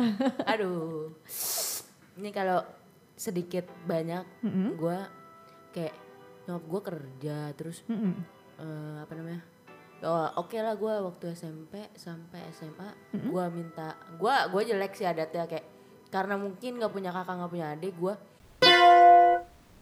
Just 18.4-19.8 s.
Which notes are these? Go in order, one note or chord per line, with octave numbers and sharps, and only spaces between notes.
F4 B4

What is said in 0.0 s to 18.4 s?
Aduh. Ini kalau sedikit banyak gue kayak nyokap gue kerja terus Mm-mm. eh, apa namanya? Oh, oke lah gue waktu SMP sampai SMA gue minta gue gue jelek sih adatnya kayak karena mungkin nggak punya kakak nggak punya adik gue